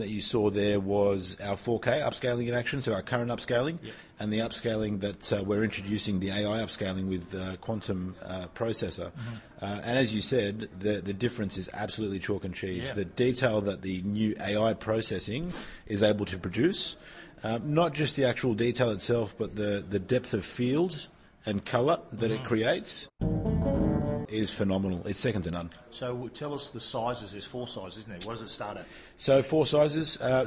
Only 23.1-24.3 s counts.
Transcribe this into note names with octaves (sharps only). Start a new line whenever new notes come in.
A1 F#2 D#3
F1 E2 A3
F#1 C#4
F#1 D#2 G#2 D3
A#1 D3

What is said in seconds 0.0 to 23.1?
that you saw there was our 4K upscaling in action, so our current upscaling, and the upscaling that uh, we're introducing, the AI upscaling with uh, quantum uh, processor. Uh, and as you said, the the difference is absolutely chalk and cheese. Yeah. The detail that the new AI processing is able to produce, um, not just the actual detail itself, but the, the depth of field and colour that it creates